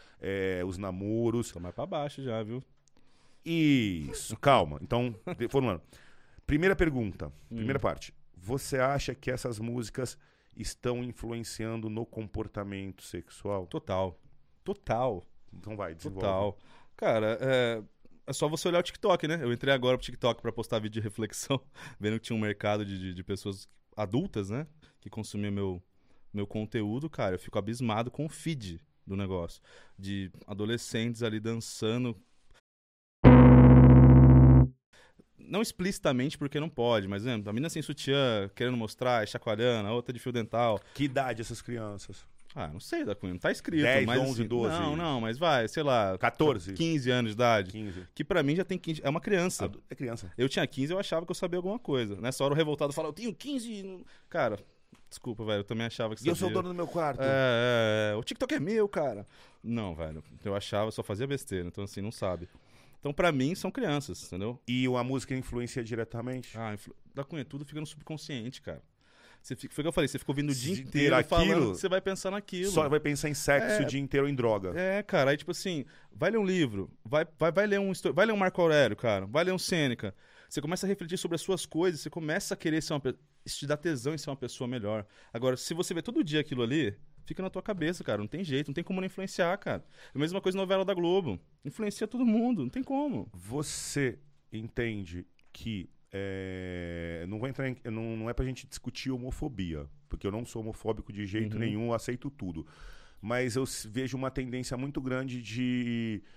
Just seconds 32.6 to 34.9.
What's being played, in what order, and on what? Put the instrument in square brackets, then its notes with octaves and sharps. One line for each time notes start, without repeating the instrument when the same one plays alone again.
[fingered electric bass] C2 C3 B3